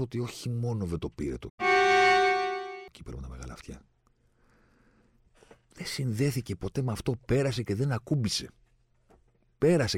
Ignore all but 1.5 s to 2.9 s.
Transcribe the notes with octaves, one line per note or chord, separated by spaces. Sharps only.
F#4 G4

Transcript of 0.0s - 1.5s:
ότι όχι μόνο δεν το πήρε το